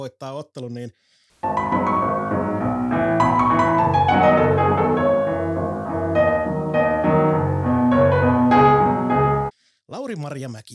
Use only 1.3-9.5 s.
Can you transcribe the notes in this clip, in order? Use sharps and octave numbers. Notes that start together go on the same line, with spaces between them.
G#1 A5
B5
G#2 F#3 B5
C#6
G#1
G#2 F#3
B1
A2 E3
B1 B5
C#6
A2 E3
B5
F#1 A5
G#5
E2 D#3 F#3 F#5
D#5
F#1 A4
G#4
E2 D#3 F#3
A4
G#1 C#5
F#2 E3
G#1
F#2 E3
D#2 D#5
D#3 F#3
D#2 D#5
D#3 F#3
F#1
E2 B2
F#1 C#5
B4
E2 B2
C#2 G#4
B2 F#3
C#2 G#4